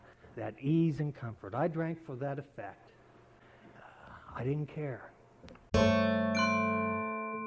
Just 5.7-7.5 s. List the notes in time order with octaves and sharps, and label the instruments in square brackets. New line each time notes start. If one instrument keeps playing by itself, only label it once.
[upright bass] G2 D#3 [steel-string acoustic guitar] A3 [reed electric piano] A4 C5 C#5
[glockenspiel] C6 F#6 D7